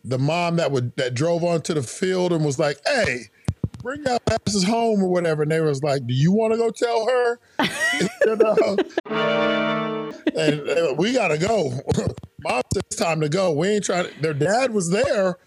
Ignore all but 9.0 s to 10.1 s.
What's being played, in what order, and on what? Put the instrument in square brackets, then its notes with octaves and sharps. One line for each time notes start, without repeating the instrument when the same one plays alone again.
[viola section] D#3 D5 [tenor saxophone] A3